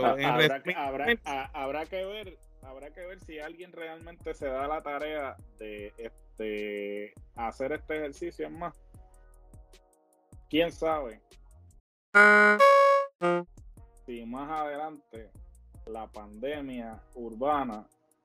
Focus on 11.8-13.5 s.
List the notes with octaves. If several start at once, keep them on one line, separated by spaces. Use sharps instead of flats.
G#3
C#5
F3